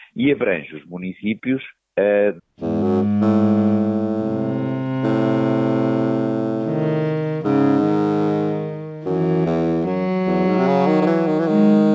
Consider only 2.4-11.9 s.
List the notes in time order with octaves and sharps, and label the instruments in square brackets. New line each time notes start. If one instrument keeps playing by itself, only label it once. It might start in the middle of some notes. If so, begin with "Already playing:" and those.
[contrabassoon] E2 [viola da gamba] G#2
[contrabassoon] F#2
A2
[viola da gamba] C3
[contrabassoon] A2
[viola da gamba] D#3
[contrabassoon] G#2 [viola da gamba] C#3
[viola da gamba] D#3
[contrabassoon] F#2 [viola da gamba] E3
[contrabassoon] E2
[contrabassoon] F#2 [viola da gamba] F#3
[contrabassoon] E2
G#2
C3
C#3
D#3
D#3
E3
D#3
E3
[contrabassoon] D#3 [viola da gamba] G#3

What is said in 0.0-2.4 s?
E abrange os municípios uh,